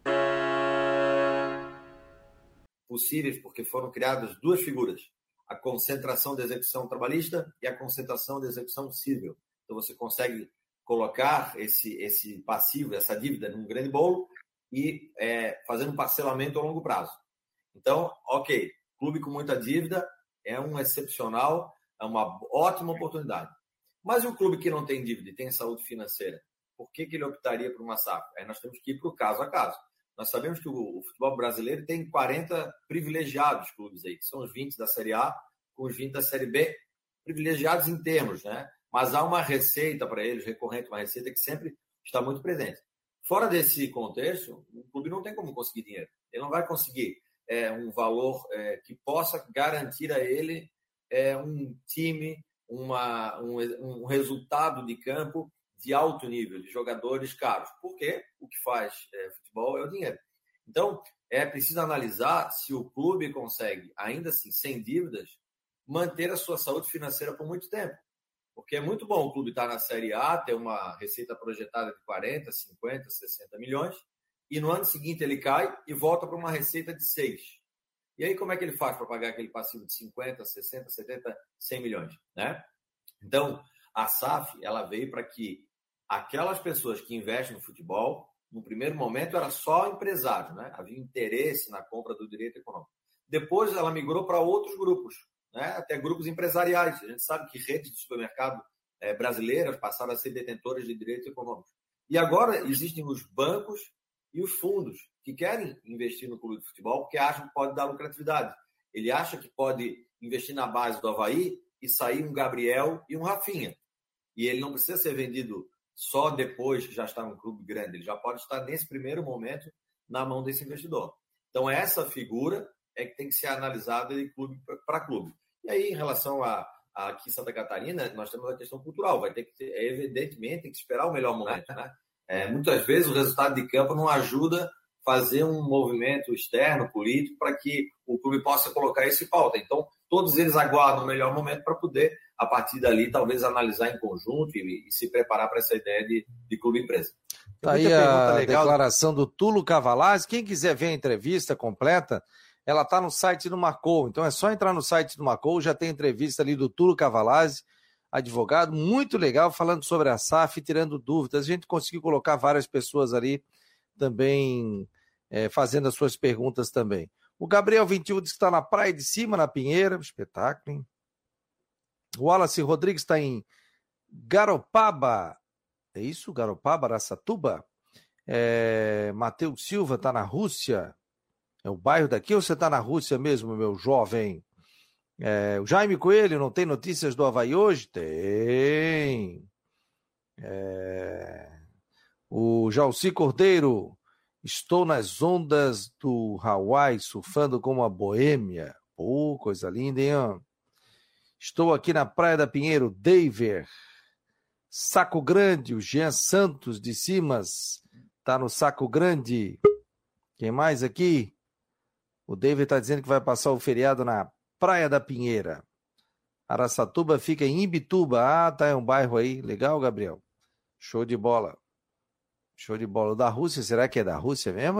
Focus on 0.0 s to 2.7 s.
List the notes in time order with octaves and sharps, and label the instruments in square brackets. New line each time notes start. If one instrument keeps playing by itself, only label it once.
[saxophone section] C#3 C#4 F4 E5